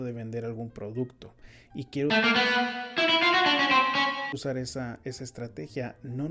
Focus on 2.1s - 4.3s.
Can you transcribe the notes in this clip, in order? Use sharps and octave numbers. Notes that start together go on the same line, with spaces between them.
A3
A#3
B3
E4
E4
F4
F#4
D4
C#4
C4
C#4